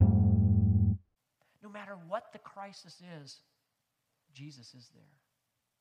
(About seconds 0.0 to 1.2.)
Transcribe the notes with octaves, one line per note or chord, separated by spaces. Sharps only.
F2 G#2 G3 A3